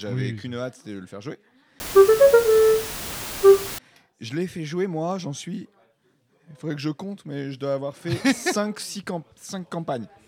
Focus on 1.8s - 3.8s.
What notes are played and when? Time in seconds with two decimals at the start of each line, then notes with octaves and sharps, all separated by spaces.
1.96 G4
2.08 A4
2.21 C#5
2.33 A#4
2.45 A4
3.44 G4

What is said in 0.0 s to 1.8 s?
J'avais Oui. qu'une hâte, c'était de le faire jouer.